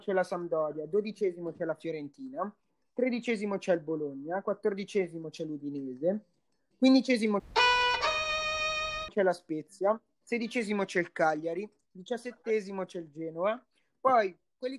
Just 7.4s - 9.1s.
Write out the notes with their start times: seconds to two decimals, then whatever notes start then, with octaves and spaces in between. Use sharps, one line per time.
7.56 B4
8.02 D#5